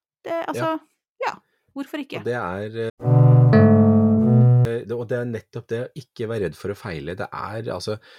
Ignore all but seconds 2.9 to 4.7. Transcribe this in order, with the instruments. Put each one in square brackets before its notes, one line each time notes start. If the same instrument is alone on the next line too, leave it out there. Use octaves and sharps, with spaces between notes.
[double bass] B2 D3
[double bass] G#2 [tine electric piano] A3
[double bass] B2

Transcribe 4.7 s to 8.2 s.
eh, og det er nettopp det å ikke være redd for å feile. Det er altså